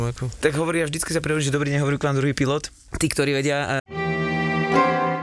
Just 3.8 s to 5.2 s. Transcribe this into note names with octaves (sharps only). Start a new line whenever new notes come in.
D#2 E3 G4
B3 C#4 C5